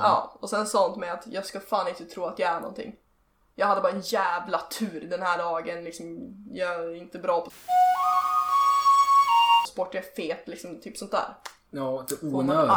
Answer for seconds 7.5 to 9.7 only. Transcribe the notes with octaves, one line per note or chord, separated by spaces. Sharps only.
F#5
C#6
D#6
C#6
D#6
C#6
A#5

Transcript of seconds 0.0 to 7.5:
Ja, och sen sa hon till mig att jag ska fan inte tro att jag är någonting. Jag hade bara en jävla tur den här dagen, liksom, jag är inte bra på